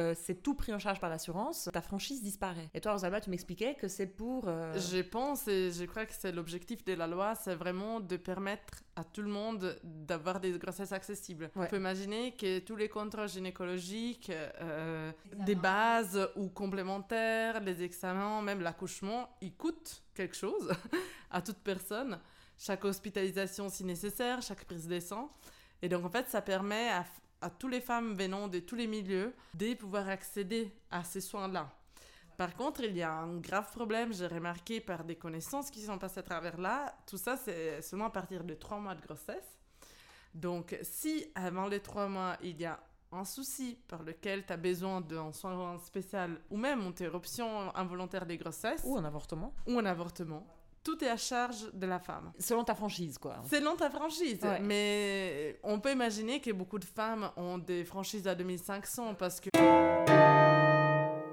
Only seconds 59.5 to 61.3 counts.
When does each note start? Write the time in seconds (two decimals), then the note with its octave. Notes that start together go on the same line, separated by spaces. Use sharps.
59.54 F2 E3 E4
60.07 D3 D#3 F3 G4 D#5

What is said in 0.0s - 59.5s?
c'est tout pris en charge par l'assurance, ta franchise disparaît. Et toi Rosalba tu m'expliquais que c'est pour... Je pense et je crois que c'est l'objectif de la loi, c'est vraiment de permettre à tout le monde d'avoir des grossesses accessibles. Ouais. On peut imaginer que tous les contrôles gynécologiques, des bases ou complémentaires, les examens, même l'accouchement, ils coûtent quelque chose à toute personne. Chaque hospitalisation si nécessaire, chaque prise de sang. Et donc en fait, ça permet à, à toutes les femmes venant de tous les milieux de pouvoir accéder à ces soins-là. Par contre, il y a un grave problème, j'ai remarqué par des connaissances qui sont passées à travers là. Tout ça, c'est seulement à partir de trois mois de grossesse. Donc, si avant les trois mois, il y a un souci par lequel tu as besoin d'un soin spécial ou même une interruption involontaire des grossesses Ou un avortement. ou un avortement, tout est à charge de la femme. Selon ta franchise, quoi. Selon ta franchise, Ouais. mais on peut imaginer que beaucoup de femmes ont des franchises à 2500 parce que